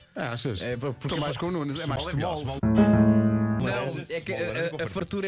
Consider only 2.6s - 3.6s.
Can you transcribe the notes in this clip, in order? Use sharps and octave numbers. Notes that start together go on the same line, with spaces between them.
A2
G#3
A2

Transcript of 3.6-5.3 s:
laranja. Não, é que a- a, a fartura.